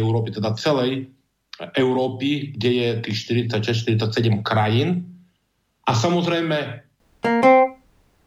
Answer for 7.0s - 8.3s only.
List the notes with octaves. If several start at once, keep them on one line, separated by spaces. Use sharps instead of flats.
A#3
C4